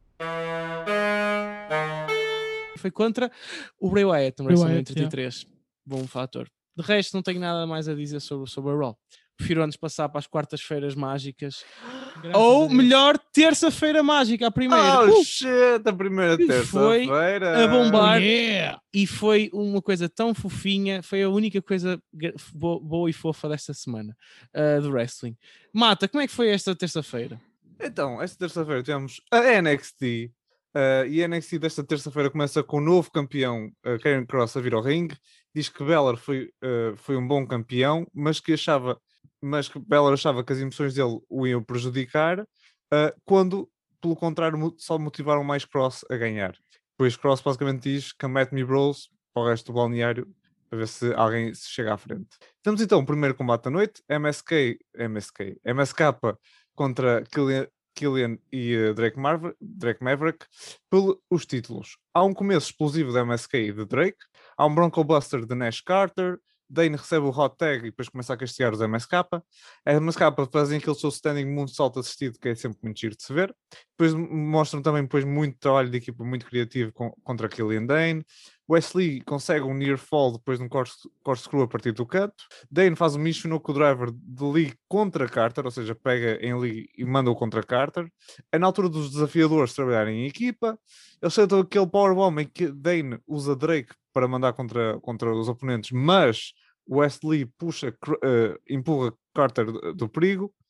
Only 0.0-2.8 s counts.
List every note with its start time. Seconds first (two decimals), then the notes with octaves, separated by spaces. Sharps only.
0.21 E3
0.87 G#3
1.70 D#3
2.09 A4